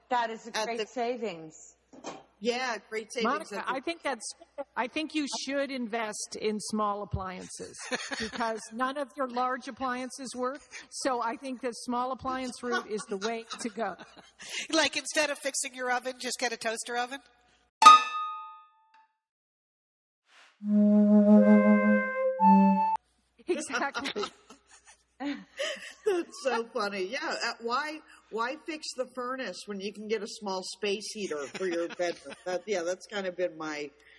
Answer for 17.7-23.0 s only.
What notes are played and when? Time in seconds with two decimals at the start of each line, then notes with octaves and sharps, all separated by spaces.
17.82 A5 D#6
20.61 G#3
21.37 C5
22.40 G3 A5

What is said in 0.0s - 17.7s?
That is a great the- savings. Yeah, great savings. Monica, the- I think that's. I think you should invest in small appliances because none of your large appliances work. So I think the small appliance route is the way to go. Like instead of fixing your oven, just get a toaster oven.